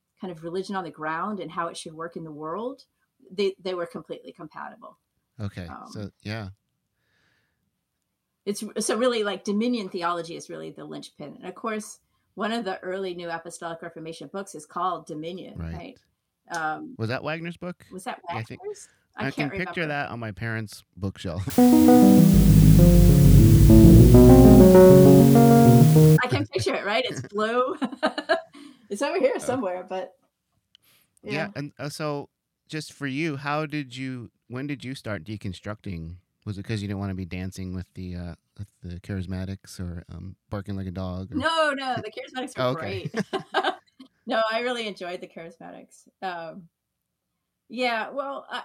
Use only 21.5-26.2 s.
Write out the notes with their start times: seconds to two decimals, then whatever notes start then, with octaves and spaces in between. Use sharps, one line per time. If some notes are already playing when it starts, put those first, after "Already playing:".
21.58 B3
21.73 D#4
21.88 B3
22.03 G3
22.18 E3
22.33 G#1
22.49 G#1
22.63 G#1
22.79 F3
22.93 G1
23.09 C#3
23.24 G1
23.38 A2
23.55 A#1
23.69 A2
23.84 A#1
23.99 B2
24.14 B2
24.29 C4
24.45 G#3
24.60 F#3
24.74 F#3
24.90 C#3
25.05 C#3
25.20 A#3
25.35 A#3
25.51 A#3
25.65 B2
25.80 D#3
25.95 D#3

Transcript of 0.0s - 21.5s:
kind of religion on the ground and how it should work in the world, they they were completely compatible. Okay, um, so yeah, it's so really like dominion theology is really the linchpin, and of course one of the early New Apostolic Reformation books is called Dominion, right? right? Um, was that wagner's book? Was that Waggoner's? Yeah, I, think, I, I can picture that on my parents' bookshelf.